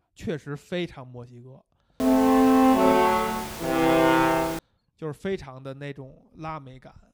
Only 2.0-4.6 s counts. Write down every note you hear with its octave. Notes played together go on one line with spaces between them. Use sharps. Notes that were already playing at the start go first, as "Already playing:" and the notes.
Already playing: A3 C4
F#3 A3
C3 E3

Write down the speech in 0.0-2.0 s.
确实非常墨西哥，